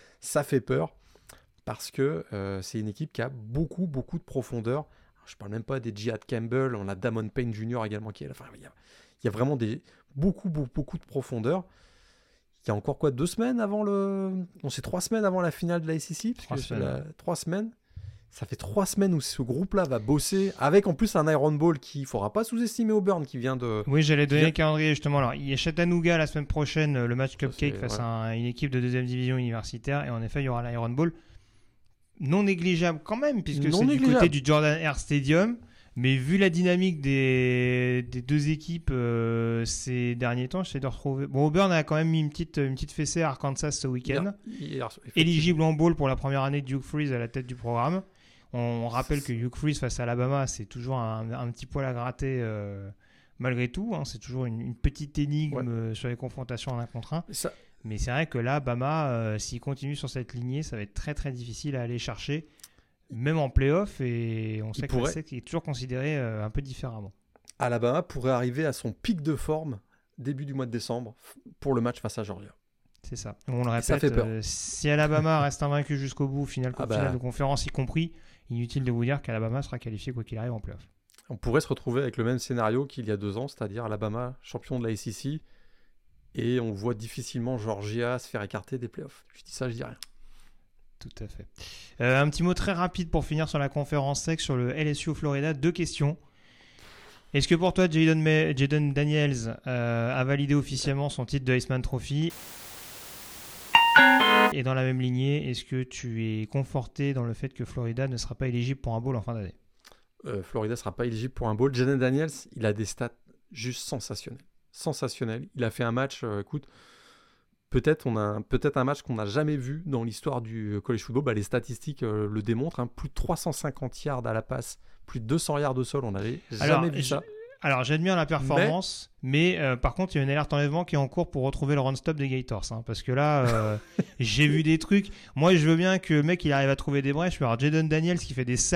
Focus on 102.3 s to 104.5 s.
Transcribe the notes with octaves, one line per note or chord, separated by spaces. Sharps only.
A#5
C4 C#5 A5 A#5 F#6
G#3 B3 D#4 A4 C6